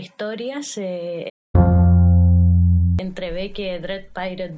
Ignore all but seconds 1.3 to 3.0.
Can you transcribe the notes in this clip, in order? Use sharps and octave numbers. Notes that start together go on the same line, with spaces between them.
F2 F3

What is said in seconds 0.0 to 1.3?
historia se